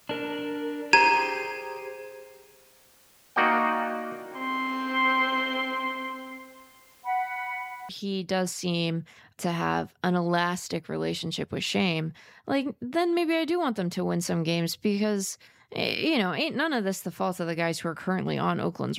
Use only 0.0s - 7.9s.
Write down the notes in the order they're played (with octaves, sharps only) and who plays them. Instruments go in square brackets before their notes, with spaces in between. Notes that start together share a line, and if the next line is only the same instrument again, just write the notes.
[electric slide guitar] D4 A#4
[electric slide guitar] G4 G#4 C5 [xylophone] A#5 G#6 D#7
[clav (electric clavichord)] A#3 D#4 F#4 D5 F#5 G5
[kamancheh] C4 C6
[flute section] F#5 B5